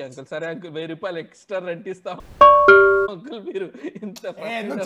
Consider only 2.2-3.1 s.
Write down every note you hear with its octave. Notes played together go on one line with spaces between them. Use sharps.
D5 C#6
G4 F6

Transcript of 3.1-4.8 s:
అంకుల్ మీరు. ఇంత ఏ, ఎందుకు